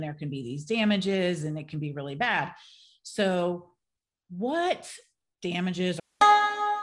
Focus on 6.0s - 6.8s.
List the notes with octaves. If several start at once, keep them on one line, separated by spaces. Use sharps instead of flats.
G#4